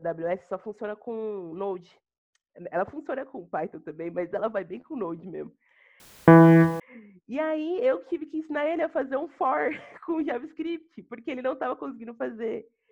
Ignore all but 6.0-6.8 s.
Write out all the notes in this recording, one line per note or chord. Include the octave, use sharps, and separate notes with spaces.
E3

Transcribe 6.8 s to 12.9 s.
E aí eu tive que ensinar ele a fazer um for com JavaScript, porque ele não estava conseguindo fazer.